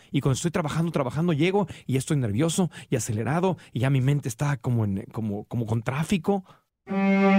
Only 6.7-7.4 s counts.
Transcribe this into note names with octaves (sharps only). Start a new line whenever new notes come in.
G3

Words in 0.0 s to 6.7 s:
Y cuando estoy trabajando, trabajando, llego y estoy nervioso y acelerado y ya mi mente está como con tráfico.